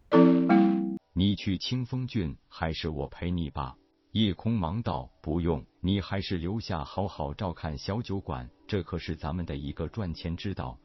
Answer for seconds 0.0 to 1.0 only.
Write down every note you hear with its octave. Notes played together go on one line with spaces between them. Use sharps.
F3 C4 E4 A4 D5
G3 A#3 E4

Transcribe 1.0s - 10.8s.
你去清风郡，还是我陪你吧？叶空忙道：“不用，你还是留下好好照看小酒馆，这可是咱们的一个赚钱之道。